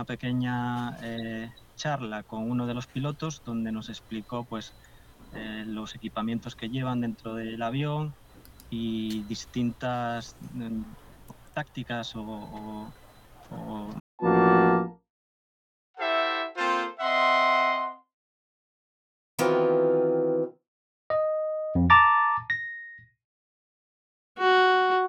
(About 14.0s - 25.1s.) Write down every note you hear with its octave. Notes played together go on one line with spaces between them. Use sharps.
A1 F3 A#3 D4 F#4 A5
E4 G4 A4 C5 E5 F#5
A#3 C4 F4 A4 C5
C4 D#5 E5 F#5 C6
D#3 E3 F#3 B3 C4 F4
D#5
F2
A5 A#5 D6 A6
A#6
F#4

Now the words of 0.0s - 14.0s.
pequeña eh, charla con uno de los pilotos donde nos explicó pues eh, los equipamientos que llevan dentro del avión y distintas mm, tácticas o,